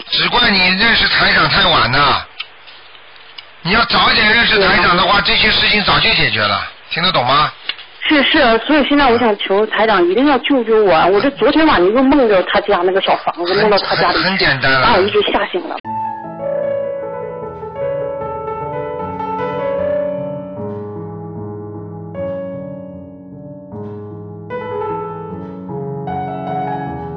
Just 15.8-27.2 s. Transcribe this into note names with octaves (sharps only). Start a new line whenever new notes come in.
A2 A5
G#5
E3 E5
C#5
D5
B4
A2 C#5
B4
B4
E3 A4
B4
A4
E2 A4
A4
C#5
D3 B4
A4
E2 A4
A4
D3 A4
B4
F#2 A4
A4
D3 B4
B4
C#5
F#2 D5
D3
G#2
E3
G#2
E3
F#2 C#5
D3
F#2
D3
G#2
E3
G#2 B4
A4
G#4
A4
E3
F#2
C#3 E3
F#2 F#5
E5
C#3 E3 F#5
G#5
E2